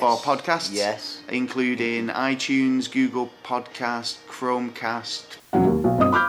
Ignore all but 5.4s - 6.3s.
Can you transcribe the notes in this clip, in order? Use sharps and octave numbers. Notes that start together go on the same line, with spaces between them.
E1 F#3 C#4 F#5
D#2
B1
G1 C4 D#5 D#6
B5 D6 F6 G6